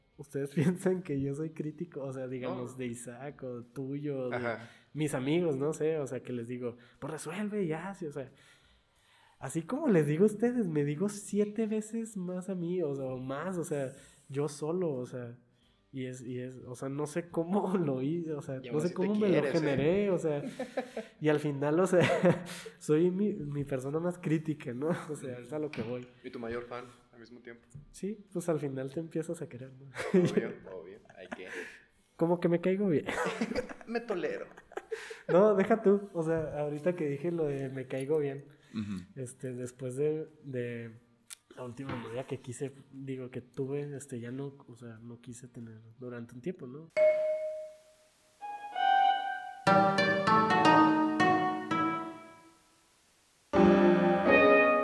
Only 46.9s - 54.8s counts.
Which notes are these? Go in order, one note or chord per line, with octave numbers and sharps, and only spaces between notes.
D#5
G#5
F#5 G5
G3
D5
A3
F#4
D#4
F#4
E4
F2 G3 D4
B3 C#4 G#4 D#5